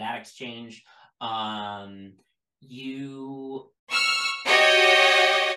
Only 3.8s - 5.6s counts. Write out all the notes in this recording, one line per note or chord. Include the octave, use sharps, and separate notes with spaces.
C#6 E6 F6
F#4 G4 C#5 D#5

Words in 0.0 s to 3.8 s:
that exchange. Um, you